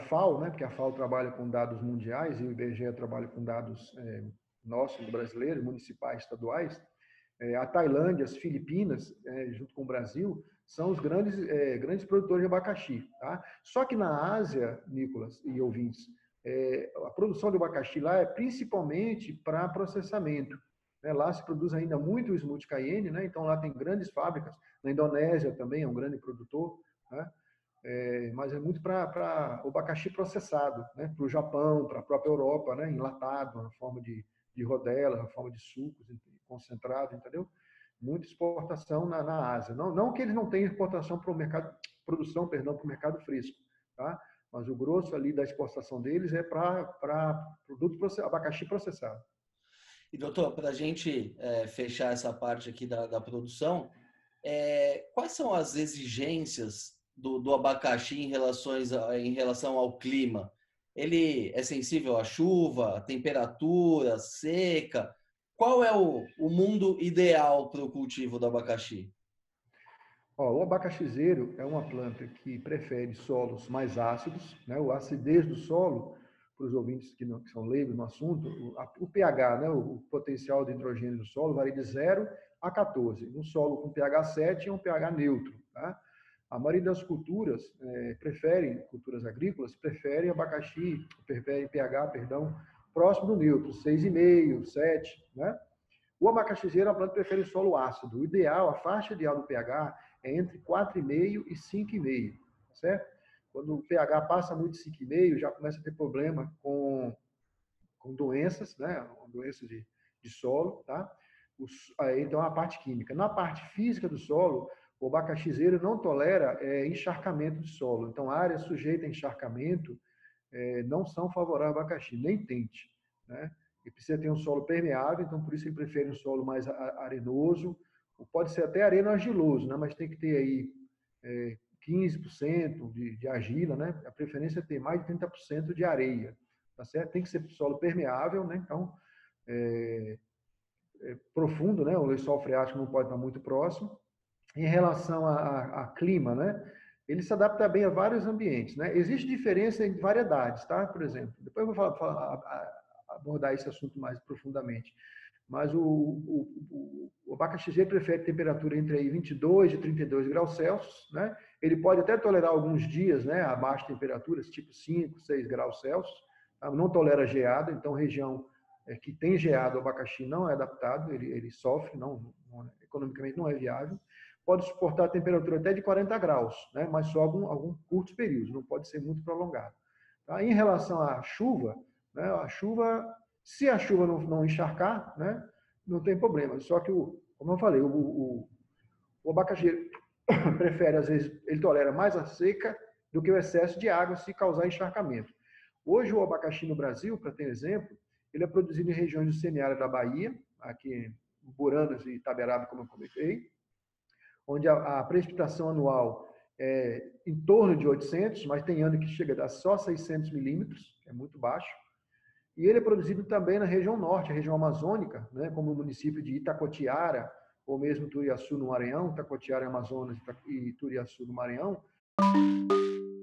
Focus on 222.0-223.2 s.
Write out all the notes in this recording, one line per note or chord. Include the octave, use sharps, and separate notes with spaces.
G3 B5
D4
G4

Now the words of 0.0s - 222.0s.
FAO, né, porque a FAO trabalha com dados mundiais e o IBGE trabalha com dados é, nossos, brasileiros, municipais, estaduais, é, a Tailândia, as Filipinas, é, junto com o Brasil, são os grandes, é, grandes produtores de abacaxi. Tá? Só que na Ásia, Nicolas e ouvintes, é, a produção de abacaxi lá é principalmente para processamento. Né? Lá se produz ainda muito o smoothie cayenne, né? então lá tem grandes fábricas. Na Indonésia também é um grande produtor, né? é, mas é muito para o abacaxi processado, né? para o Japão, para a própria Europa, né? enlatado, na forma de, de rodela, na forma de sucos concentrado, entendeu? muita exportação na, na Ásia. Não, não que eles não tenham exportação para o mercado, produção, perdão, para o mercado fresco, tá? Mas o grosso ali da exportação deles é para produto abacaxi processado. E doutor, para a gente é, fechar essa parte aqui da, da produção, é, quais são as exigências do, do abacaxi em, relações em relação ao clima? ele é sensível à chuva, temperatura, seca. Qual é o, o mundo ideal para o cultivo do abacaxi? Ó, o abacaxizeiro é uma planta que prefere solos mais ácidos, né? O acidez do solo, para os ouvintes que, não, que são leigos no assunto, o, a, o pH, né? O, o potencial de hidrogênio do solo varia de 0 a 14. Um solo com pH 7 é um pH neutro, tá? A maioria das culturas é, preferem, culturas agrícolas, preferem abacaxi, preferem pH, perdão, próximo do neutro, 6,5, 7, né? O abacaxizeiro, a planta prefere solo ácido. O ideal, a faixa ideal do pH é entre 4,5 e 5,5, tá certo? Quando o pH passa muito de 5,5, já começa a ter problema com, com doenças, né? Doenças de, de solo, tá? Os, então, a parte química. Na parte física do solo, o abacaxizeiro não tolera é, encharcamento de solo. Então, áreas sujeitas a encharcamento é, não são favoráveis ao abacaxi, nem tente. Né? Ele precisa ter um solo permeável, então por isso ele prefere um solo mais arenoso, pode ser até areno-argiloso, né? mas tem que ter aí é, 15% de, de argila, né? A preferência é ter mais de 30% de areia, tá certo? Tem que ser solo permeável, né? Então, é, é profundo, né? O lençol freático não pode estar muito próximo. Em relação a, a, a, clima, né? Ele se adapta bem a vários ambientes, né? Existe diferença em variedades, tá? Por exemplo, depois eu vou falar, falar, abordar esse assunto mais profundamente mas o, o, o, abacaxi prefere temperatura entre aí 22 e 32 graus Celsius, né? Ele pode até tolerar alguns dias, né, abaixo de temperaturas, tipo 5, 6 graus Celsius, tá? não tolera geada, então região é, que tem geado, o abacaxi não é adaptado, ele, ele sofre, não, não é, economicamente não é viável. Pode suportar a temperatura até de 40 graus, né, mas só algum, algum curto período, não pode ser muito prolongado. Tá? Em relação à chuva, né, a chuva se a chuva não, não encharcar, né, não tem problema. Só que, o, como eu falei, o, o, o abacaxi prefere, às vezes, ele tolera mais a seca do que o excesso de água se causar encharcamento. Hoje, o abacaxi no Brasil, para ter exemplo, ele é produzido em regiões do semiárido da Bahia, aqui em Buranas e Itaberaba, como eu comentei, onde a, a precipitação anual é em torno de 800, mas tem ano que chega a só 600 milímetros, é muito baixo. E ele é produzido também na região norte, a região amazônica, né, como o município de Itacotiara, ou mesmo Turiaçu, no Maranhão, Itacotiara, Amazonas e Turiaçu, no Maranhão,